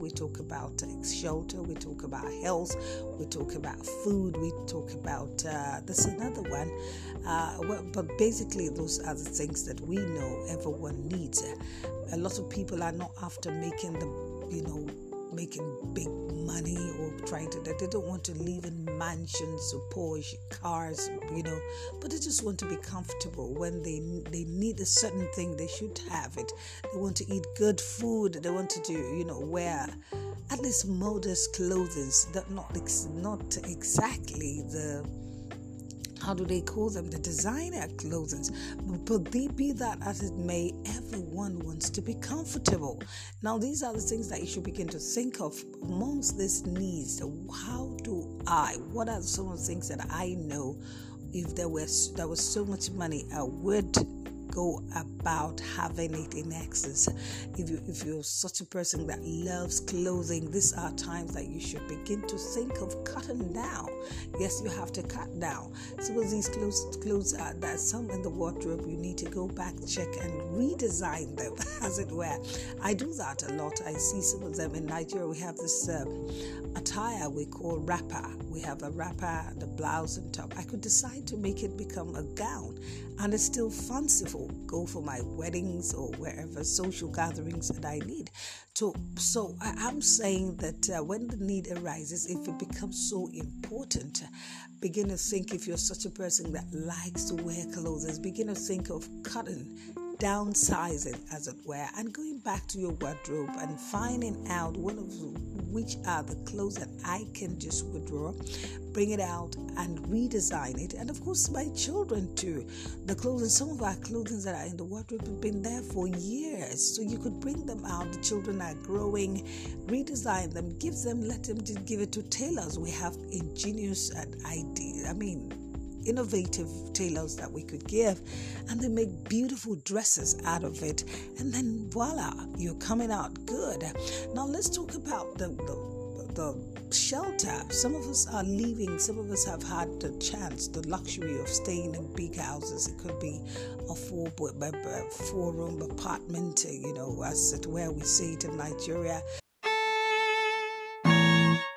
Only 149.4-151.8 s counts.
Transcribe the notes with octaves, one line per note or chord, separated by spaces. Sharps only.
A4
E2 A2 C#5 A#5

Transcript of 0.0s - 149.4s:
We talk about uh, shelter, we talk about health, we talk about food, we talk about uh, this another one. Uh, well, but basically, those are the things that we know everyone needs. A lot of people are not after making the, you know, making big money or trying to that they don't want to live in mansions or Porsche cars you know but they just want to be comfortable. When they they need a certain thing they should have it. They want to eat good food. They want to do you know wear at least modest clothing. That not not exactly the how do they call them? The designer clothing but be, be that as it may everyone wants to be comfortable. Now these are the things that you should begin to think of amongst these needs. How do i what are some of the things that i know if there was there was so much money i would go about having it in excess. If you if you're such a person that loves clothing, these are times that you should begin to think of cutting down. Yes, you have to cut down. Suppose these clothes clothes are that some in the wardrobe you need to go back, check and redesign them, as it were. I do that a lot. I see some of them in Nigeria. We have this um, attire we call wrapper. We have a wrapper, and a blouse and top. I could decide to make it become a gown and it's still fanciful. Go for my weddings or wherever social gatherings that I need. So, so I, am saying that uh, when the need arises, if it becomes so important, begin to think if you're such a person that likes to wear clothes, begin to think of cutting downsizing, as it were, and going back to your wardrobe and finding out one of which are the clothes that I can just withdraw, bring it out, and redesign it. And of course, my children too. The clothes, some of our clothing that are in the wardrobe have been there for years, so you could bring them out. The children are growing, redesign them, give them, let them give it to tailors. We have ingenious ideas. I mean, innovative tailors that we could give, and they make beautiful dresses out of it. And then voila, you're coming out good. Now let's talk about the, the the shelter. Some of us are leaving, some of us have had the chance, the luxury of staying in big houses. It could be a four four room apartment, you know, as it where we see it in Nigeria.